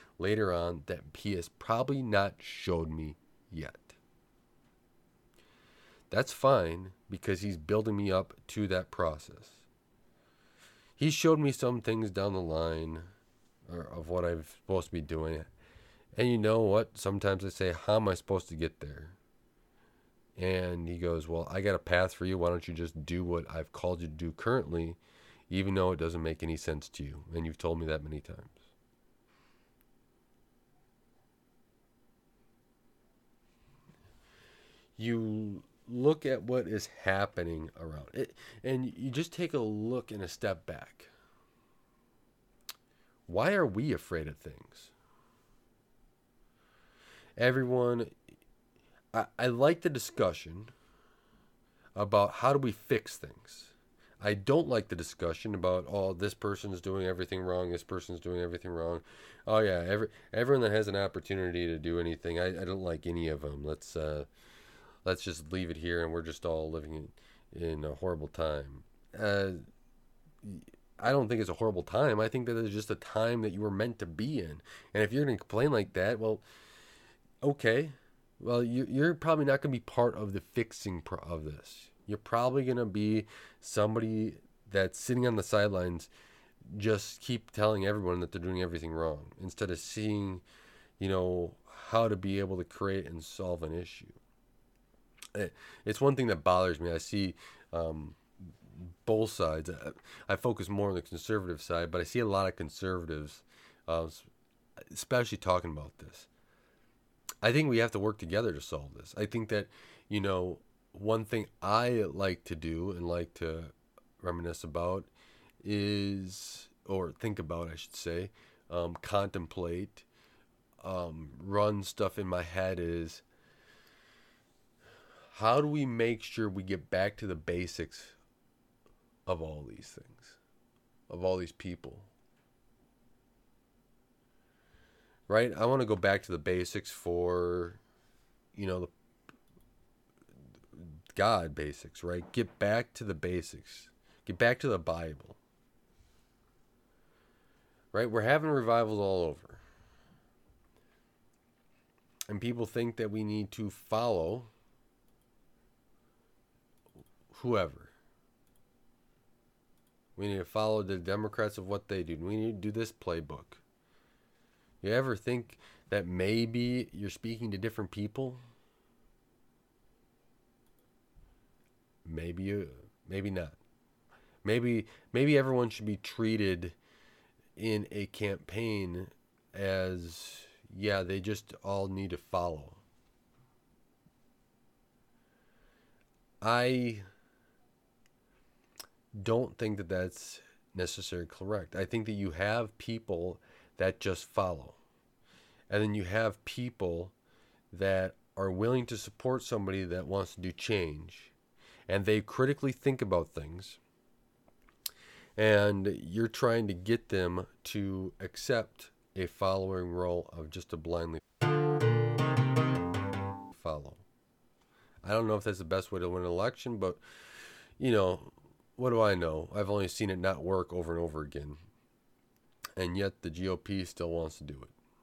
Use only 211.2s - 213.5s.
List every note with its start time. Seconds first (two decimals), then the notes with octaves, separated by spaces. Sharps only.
211.41 D3 F3
211.80 A#2 D3
212.18 C3 D#3
212.37 C3 D#3
212.56 C3 D#3
212.75 F2
212.94 G2
213.13 G2